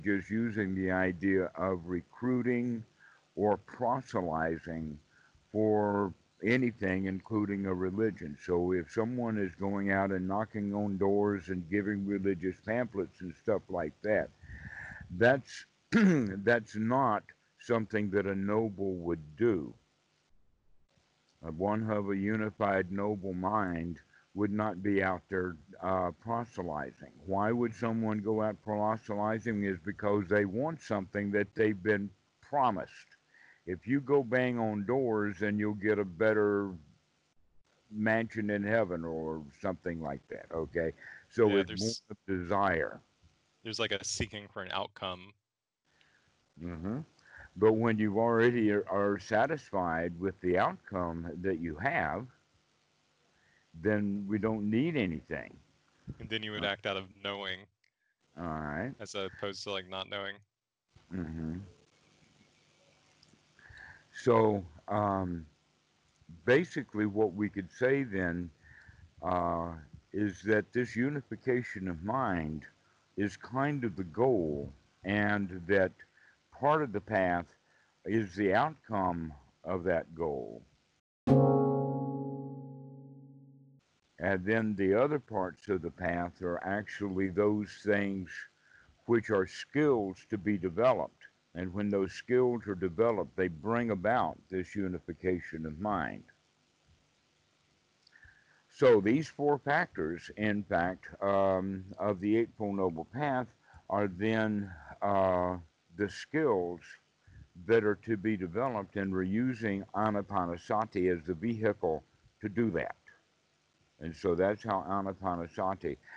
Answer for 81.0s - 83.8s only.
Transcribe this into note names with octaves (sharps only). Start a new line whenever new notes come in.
C#3 A#3 C4 C#4